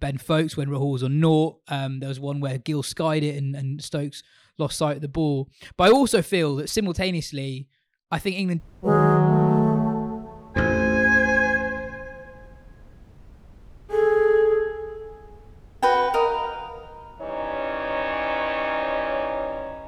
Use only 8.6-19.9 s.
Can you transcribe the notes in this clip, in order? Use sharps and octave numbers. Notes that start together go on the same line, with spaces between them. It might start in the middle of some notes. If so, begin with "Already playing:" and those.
D#3 F#3 G#3 G#4 B4
A3
A1 F2 C5 G#5
G#4 A4
F#4 B4 G5
A#4 D#5 F5
E3 G3 C#4 D#4 C#5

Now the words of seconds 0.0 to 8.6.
Ben Foakes when Rahul was on naught. Um, there was one where Gill skied it and, and Stokes lost sight of the ball. But I also feel that simultaneously, I think England